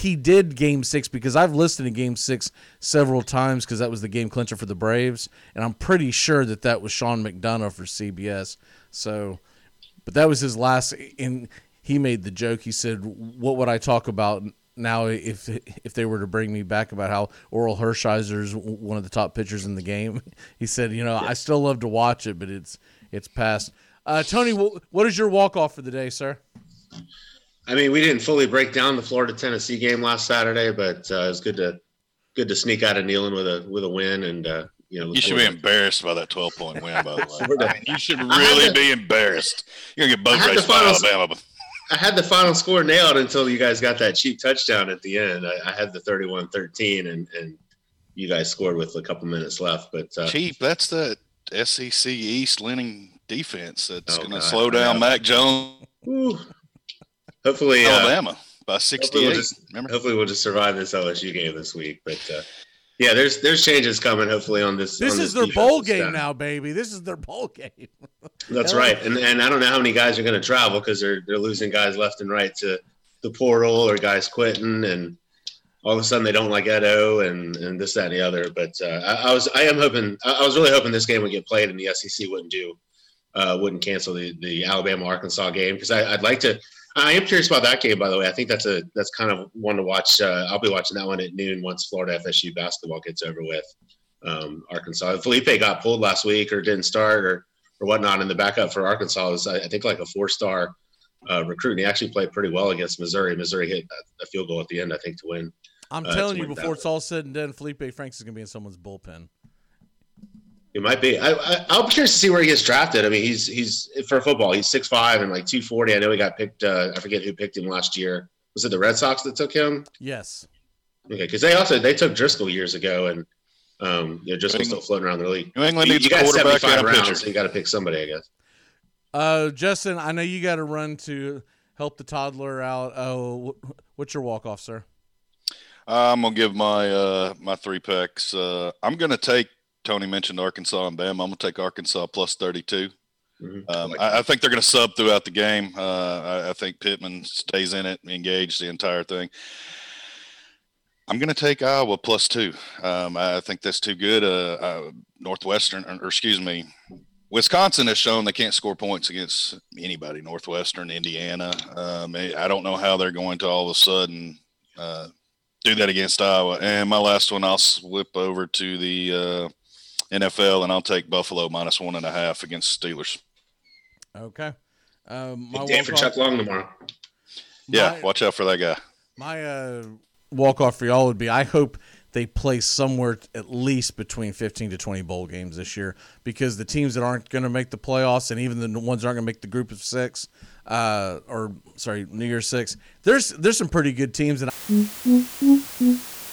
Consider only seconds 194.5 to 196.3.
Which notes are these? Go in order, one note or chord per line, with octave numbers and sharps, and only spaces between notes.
G#3
B3
C#4
B3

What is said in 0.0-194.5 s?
he did Game Six because I've listened to Game Six several times because that was the game clincher for the Braves, and I'm pretty sure that that was Sean McDonough for CBS. So, but that was his last. And he made the joke. He said, "What would I talk about?" Now, if if they were to bring me back about how Orel Hershiser is one of the top pitchers in the game, he said, "You know, I still love to watch it, but it's it's past." Uh, Tony, what is your walk off for the day, sir? I mean, we didn't fully break down the Florida Tennessee game last Saturday, but uh, it was good to good to sneak out of Neyland with a with a win, and uh, you know, You should be embarrassed by that 12 point win, by the way. I mean, you should really to- be embarrassed. You're going to get boat I had raced the by final- Alabama. I had the final score nailed until you guys got that cheap touchdown at the end. I, I had the 31-13 and and you guys scored with a couple minutes left. But uh, Cheap. That's the SEC East winning defense that's Oh, going to slow down yeah. Mac Jones, whew. hopefully, uh, Alabama by hopefully we'll just Remember? hopefully we'll just survive this LSU game this week. But uh, yeah, there's there's changes coming. Hopefully on this. This on is their bowl game staff. now, baby. This is their bowl game. That's Yeah. right, and and I don't know how many guys are going to travel because they're they're losing guys left and right to the portal or guys quitting, and all of a sudden they don't like Edo and and this that and the other. But uh, I, I was I am hoping I I was really hoping this game would get played and the SEC wouldn't do uh, wouldn't cancel the the Alabama Arkansas game because I'd like to. I am curious about that game, by the way. I think that's a that's kind of one to watch. Uh, I'll be watching that one at noon once Florida FSU basketball gets over with. Um, Arkansas. Felipe got pulled last week or didn't start or or whatnot, and the backup for Arkansas was I I think like a four star uh, recruit. And he actually played pretty well against Missouri. Missouri hit a- field goal at the end, I think, to win. I'm uh, telling you, before it's all said and done, Felipe Franks is going to be in someone's bullpen. It might be. I, I, I'll be curious to see where he gets drafted. I mean, he's he's for football. He's six five and like two forty. I know he got picked. Uh, I forget who picked him last year. Was it the Red Sox that took him? Yes. Okay, because they also they took Driscoll years ago, and um, you know Driscoll's still floating around the league. New England you, needs you a got quarterback seventy five and rounds, pitcher. so you got to pick somebody, I guess. Uh, Justin, I know you got to run to help the toddler out. Oh, wh- what's your walk off, sir? I'm gonna give my uh, my three picks. Uh, I'm gonna take. Tony mentioned Arkansas and Bama. I'm gonna take Arkansas plus 32. Mhm. Um, I, I think they're gonna sub throughout the game. Uh, I, I think Pittman stays in it, engaged the entire thing. I'm gonna take Iowa plus two. Um, I think that's too good. Uh, uh, Northwestern, or excuse me, Wisconsin has shown they can't score points against anybody. Northwestern, Indiana. Um, I don't know how they're going to all of a sudden uh, do that against Iowa. And my last one, I'll slip over to the uh, NFL, and I'll take Buffalo minus one and a half against Steelers. Okay. Um, my Big for Chuck Long tomorrow. Yeah, My- watch out for that guy. My uh, walk off for y'all would be I hope they play somewhere at least between 15 to 20 bowl games this year because the teams that aren't going to make the playoffs and even the ones that aren't going to make the group of six, uh, or sorry, New Year's six, there's there's some pretty good teams and